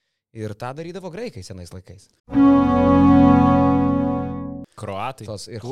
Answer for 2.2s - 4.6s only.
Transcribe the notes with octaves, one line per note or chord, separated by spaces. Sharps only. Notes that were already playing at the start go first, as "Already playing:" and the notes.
F1 B3 C#4